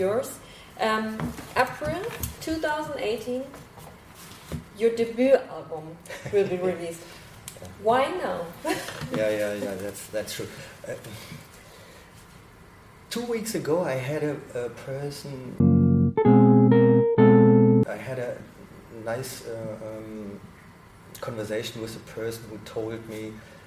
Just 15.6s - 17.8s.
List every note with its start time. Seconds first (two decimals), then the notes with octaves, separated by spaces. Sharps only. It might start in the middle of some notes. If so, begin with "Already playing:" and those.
Already playing: F#2 C#3 F3 A#3
16.17 A4
16.25 B2 G#3 C4 G#4
16.72 A#4
17.18 B2 G#3 C4 A4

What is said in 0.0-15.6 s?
yours. Um, April 2018, your debut album will be released. Why now? yeah, yeah, yeah. That's that's true. Uh, two weeks ago, I had a, a person.